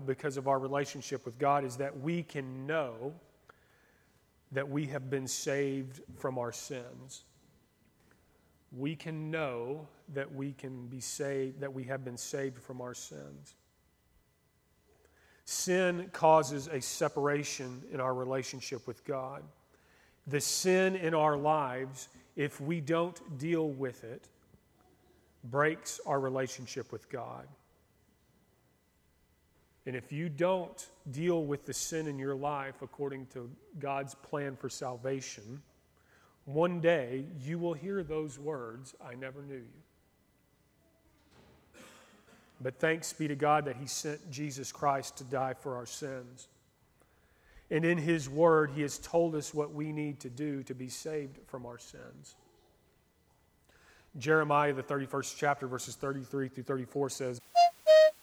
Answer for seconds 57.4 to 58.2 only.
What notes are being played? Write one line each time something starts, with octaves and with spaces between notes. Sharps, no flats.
F5
D#5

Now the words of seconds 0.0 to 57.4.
because of our relationship with God is that we can know that we have been saved from our sins we can know that we can be saved, that we have been saved from our sins. Sin causes a separation in our relationship with God. The sin in our lives, if we don't deal with it, breaks our relationship with God. And if you don't deal with the sin in your life according to God's plan for salvation, one day you will hear those words I never knew you. But thanks be to God that He sent Jesus Christ to die for our sins. And in His Word, He has told us what we need to do to be saved from our sins. Jeremiah, the 31st chapter, verses 33 through 34 says,